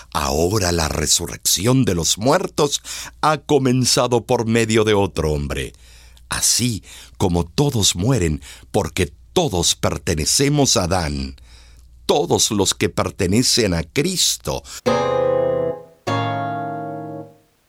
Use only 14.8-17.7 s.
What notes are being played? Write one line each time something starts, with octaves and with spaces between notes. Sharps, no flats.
E2 C3 E3 C4 G#4
A2 D#3 C#4 C#5 F5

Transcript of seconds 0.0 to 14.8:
ahora la resurrección de los muertos ha comenzado por medio de otro hombre. Así como todos mueren porque todos pertenecemos a Adán, todos los que pertenecen a Cristo